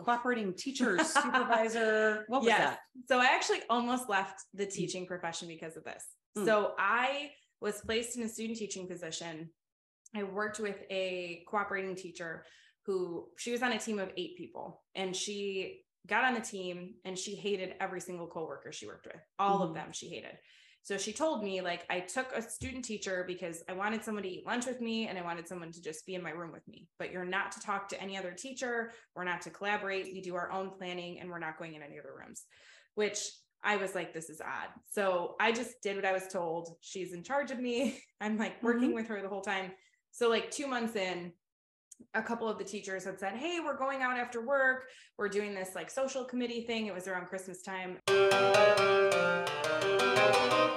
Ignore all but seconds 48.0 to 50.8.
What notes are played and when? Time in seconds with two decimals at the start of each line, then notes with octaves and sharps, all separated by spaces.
48.08 G3
48.31 G3 B3
48.54 G#3
48.77 G3
49.12 F3
49.47 D3
49.64 D#3
49.81 G3
49.99 G3 B3
50.16 G#3 C4
50.33 B3 D4
50.51 C4 D#4